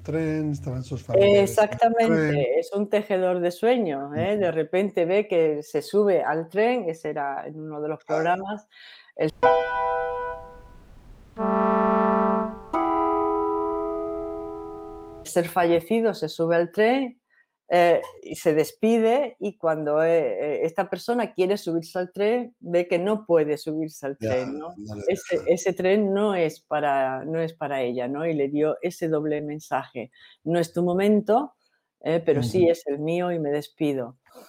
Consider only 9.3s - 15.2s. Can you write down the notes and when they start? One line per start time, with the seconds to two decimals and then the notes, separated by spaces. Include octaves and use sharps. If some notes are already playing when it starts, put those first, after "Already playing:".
9.43 B4 E5 G5
11.37 G3 A3
12.73 E4 G4 G#4 F#5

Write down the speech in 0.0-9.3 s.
tren, estaba en sus familiares. Exactamente, es un tejedor de sueños. ¿eh? De repente ve que se sube al tren, ese era en uno de los programas, el